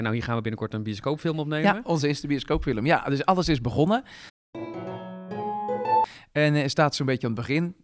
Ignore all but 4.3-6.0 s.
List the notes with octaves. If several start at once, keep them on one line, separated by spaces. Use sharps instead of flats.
E4
F#3
F#3
G#3
B4
A5